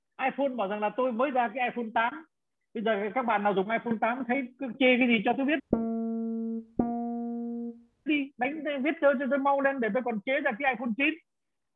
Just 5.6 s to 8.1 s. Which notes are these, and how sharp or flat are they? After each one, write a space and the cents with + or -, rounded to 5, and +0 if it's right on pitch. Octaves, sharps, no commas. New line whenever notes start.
A#3 -45
A#3 +20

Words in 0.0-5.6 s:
iPhone bảo rằng là tôi mới ra cái iPhone 8 bây giờ các bạn nào dùng iPhone 8 thấy chê cái gì cho tôi biết